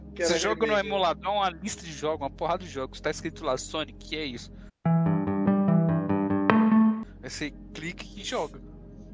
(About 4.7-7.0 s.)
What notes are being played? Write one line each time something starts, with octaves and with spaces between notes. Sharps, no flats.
E3
G2
G2
G3
E3
G2
G2
G2
A3
A3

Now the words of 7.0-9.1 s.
Aí você clica e joga.